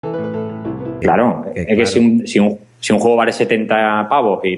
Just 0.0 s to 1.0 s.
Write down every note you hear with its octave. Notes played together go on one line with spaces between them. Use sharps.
E3 A4
B4
A2
B4
A2 A4
A2
C2 E4
B3
E4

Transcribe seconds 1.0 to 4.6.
Claro, que, es que si un, si, un, si un juego vale 70 pavos y